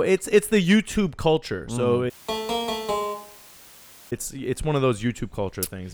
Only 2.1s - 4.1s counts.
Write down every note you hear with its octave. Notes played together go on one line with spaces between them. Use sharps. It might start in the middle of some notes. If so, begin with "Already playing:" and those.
A3
A#3
A3
G#3